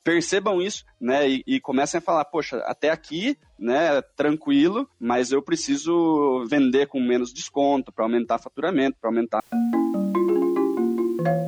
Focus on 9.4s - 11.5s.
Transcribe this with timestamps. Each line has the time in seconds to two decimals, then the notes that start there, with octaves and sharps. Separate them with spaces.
9.52 A#3
9.73 C#4 E4
9.94 G3
10.15 E4 F4
10.28 F4 G#4
10.36 C#4
10.42 F4
10.56 C#4 E4 G4
10.77 A#3 F4
10.98 E4 F4
11.19 E3
11.25 C#5 F5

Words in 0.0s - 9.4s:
percebam isso, né, e, e comecem a falar, poxa, até aqui né, tranquilo, mas eu preciso vender com menos desconto para aumentar faturamento, para aumentar